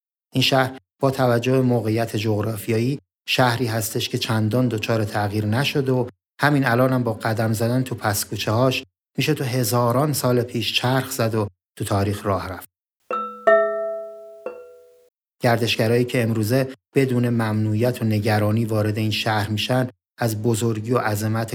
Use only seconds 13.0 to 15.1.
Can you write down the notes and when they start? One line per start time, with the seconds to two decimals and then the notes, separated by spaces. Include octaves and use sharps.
13.11 B4 E6
13.47 G#4 E5 E6
14.46 B4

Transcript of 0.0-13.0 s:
این شهر با توجه موقعیت جغرافیایی شهری هستش که چندان دچار تغییر نشده و همین الانم با قدم زدن تو پسکوچه هاش میشه تو هزاران سال پیش چرخ زد و تو تاریخ راه رفت.